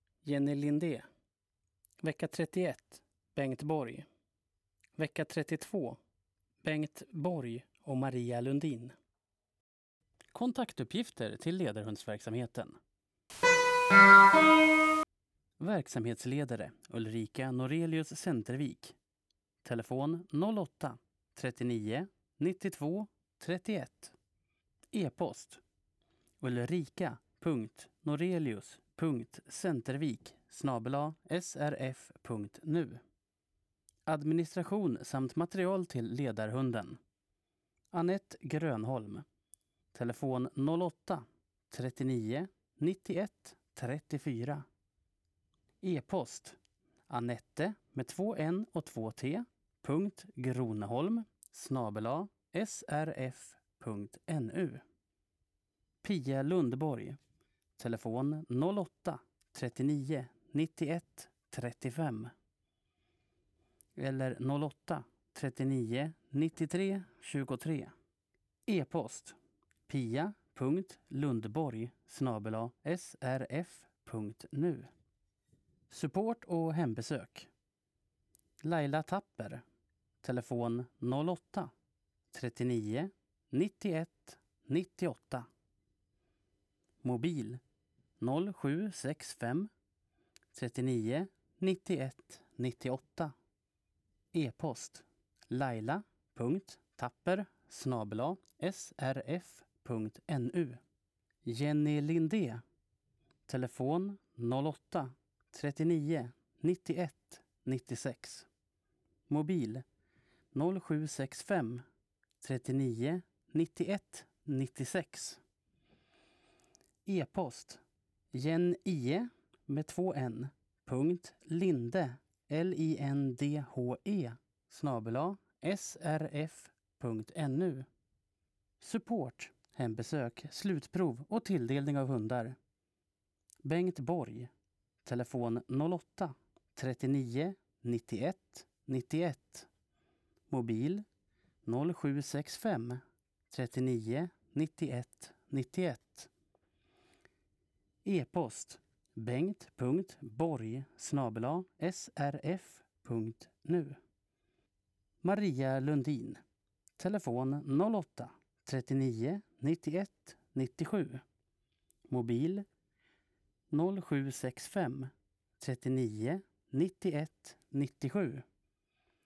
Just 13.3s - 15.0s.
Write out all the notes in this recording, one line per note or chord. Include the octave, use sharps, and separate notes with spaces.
B4
G3
D#4